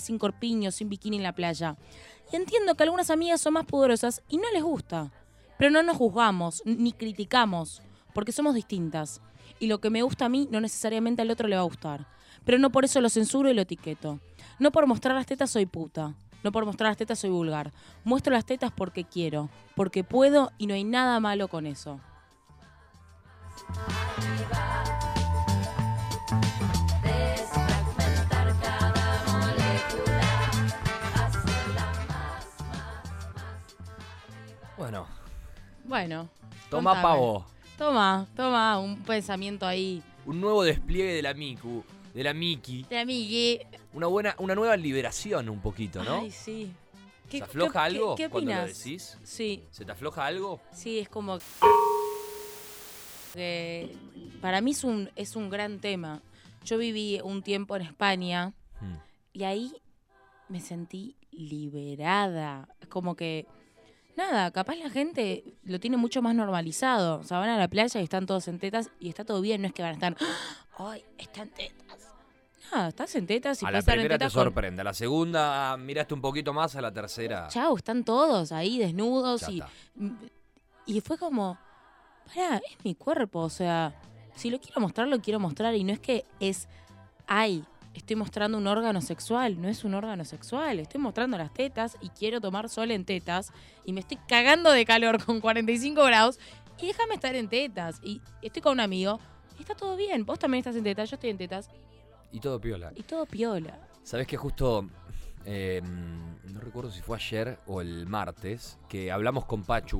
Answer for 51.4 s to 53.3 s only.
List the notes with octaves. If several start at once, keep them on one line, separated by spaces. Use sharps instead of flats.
G#4 A4 A#5 C6 C#6